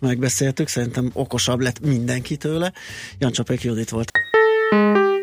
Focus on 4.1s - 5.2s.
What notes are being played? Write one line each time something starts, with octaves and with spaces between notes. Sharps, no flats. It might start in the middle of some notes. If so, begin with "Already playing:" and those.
A#6
A4
G#3
G4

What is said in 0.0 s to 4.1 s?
megbeszéltük. Szerintem okosabb lett mindenki tőle. Jan Csapek Judit volt